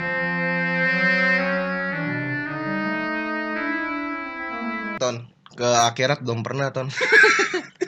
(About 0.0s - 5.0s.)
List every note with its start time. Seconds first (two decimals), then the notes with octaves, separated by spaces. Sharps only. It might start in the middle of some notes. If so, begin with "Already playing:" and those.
Already playing: F3 C4
0.84 F#3
1.38 C#4
1.92 E3 D4
2.05 B2
2.19 C3
2.46 D3 D#4
2.65 G3
2.83 A3
3.55 D4 E4
3.68 D#4
3.82 D4
3.96 D4
4.09 C#4
4.23 C4
4.36 C4
4.50 A#3
4.63 A3
4.81 G#3